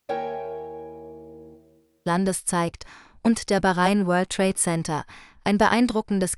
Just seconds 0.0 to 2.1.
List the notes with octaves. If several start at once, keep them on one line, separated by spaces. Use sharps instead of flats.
D#2 E4 A#4 C#5 G5 G#5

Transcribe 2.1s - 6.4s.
Landes zeigt, und der Bahrain World Trade Center, ein beeindruckendes